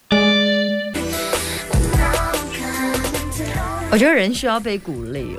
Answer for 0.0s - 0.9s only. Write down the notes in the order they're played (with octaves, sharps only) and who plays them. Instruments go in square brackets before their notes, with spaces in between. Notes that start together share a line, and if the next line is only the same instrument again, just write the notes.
[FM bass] G#3 [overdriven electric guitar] D5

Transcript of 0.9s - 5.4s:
And now I'm coming 我觉得人需要被鼓励。